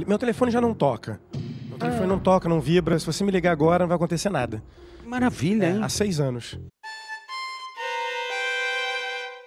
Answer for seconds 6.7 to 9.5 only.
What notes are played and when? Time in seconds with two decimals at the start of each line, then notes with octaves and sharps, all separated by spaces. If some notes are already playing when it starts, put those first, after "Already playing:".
6.84 A5
7.29 C6
7.77 B4 C5 A#5
8.30 G5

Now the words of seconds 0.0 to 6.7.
Meu telefone já não toca. Meu telefone não toca, não vibra. Se você me ligar agora, não vai acontecer nada. Maravilha, hein? Há seis anos.